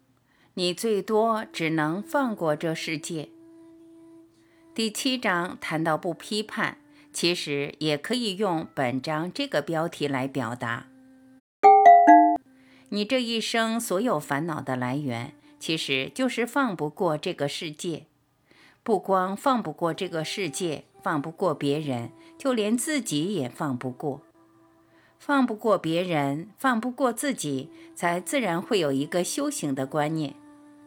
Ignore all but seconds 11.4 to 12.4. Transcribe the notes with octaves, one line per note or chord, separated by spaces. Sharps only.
G#4 G5
F5
D#4 F5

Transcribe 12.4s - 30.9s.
你这一生所有烦恼的来源，其实就是放不过这个世界。不光放不过这个世界，放不过别人，就连自己也放不过。放不过别人，放不过自己，才自然会有一个修行的观念。